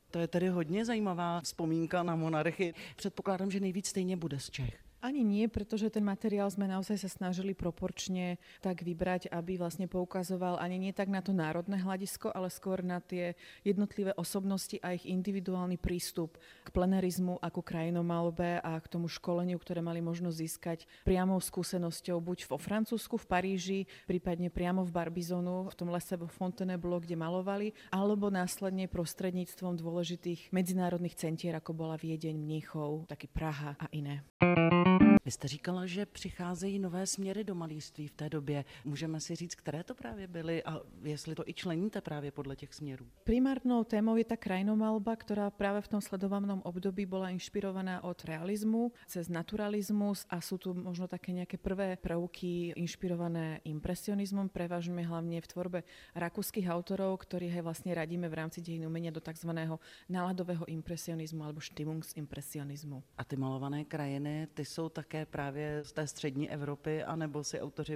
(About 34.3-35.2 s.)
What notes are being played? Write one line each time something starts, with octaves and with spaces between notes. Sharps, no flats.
F3
E3
F3
F#3
G3 A3 D4